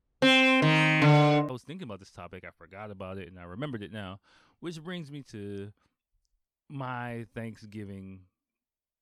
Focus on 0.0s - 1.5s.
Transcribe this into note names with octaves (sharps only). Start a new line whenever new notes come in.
C4
D#3
D3